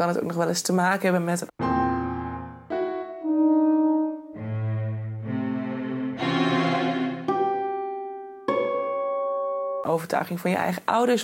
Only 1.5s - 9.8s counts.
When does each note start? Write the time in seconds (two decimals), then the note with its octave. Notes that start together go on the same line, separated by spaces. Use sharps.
1.59 E2 A#2 C4 C6
2.70 E4 F#4
3.24 D4 D#4
4.35 A2
5.22 C3 A3
6.16 C3 E3 C4 C#4 F4 F#4
7.28 G4
8.48 C#5